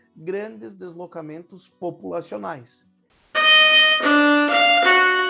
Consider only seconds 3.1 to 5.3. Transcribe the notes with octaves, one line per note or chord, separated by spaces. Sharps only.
D#5
D4
F5
F#4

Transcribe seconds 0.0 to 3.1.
grandes deslocamentos populacionais